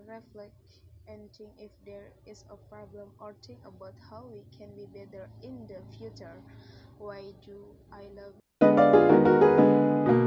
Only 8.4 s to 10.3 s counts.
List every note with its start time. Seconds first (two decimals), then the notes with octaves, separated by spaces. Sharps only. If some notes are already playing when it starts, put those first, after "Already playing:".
8.61 D3 G#3 B3 B4 D#5
8.77 D5 F5
8.93 F4 G#4
9.09 D#3 G#3 B3 F#4 A#4
9.25 F#4 A#4
9.41 G#4 B4
9.57 D3 G#3 B3
10.06 B2 A#3